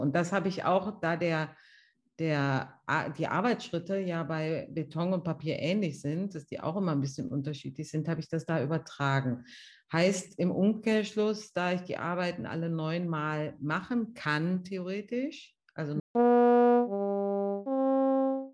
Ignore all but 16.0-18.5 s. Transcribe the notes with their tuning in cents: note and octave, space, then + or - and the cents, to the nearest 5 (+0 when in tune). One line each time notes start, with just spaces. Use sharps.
B3 -40
G3 +30
C4 +40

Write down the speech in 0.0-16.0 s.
Und das habe ich auch, da der der, die Arbeitsschritte ja bei Beton und Papier ähnlich sind, dass die auch immer ein bisschen unterschiedlich sind, habe ich das da übertragen. Heißt im Umkehrschluss, da ich die Arbeiten alle neunmal machen kann, theoretisch, also mhm.